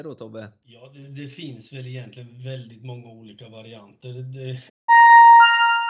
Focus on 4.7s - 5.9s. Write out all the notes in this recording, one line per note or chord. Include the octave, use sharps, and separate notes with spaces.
A#5
F6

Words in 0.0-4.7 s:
då Tobbe? Ja, det, det finns väl egentligen väldigt många olika varianter. Det,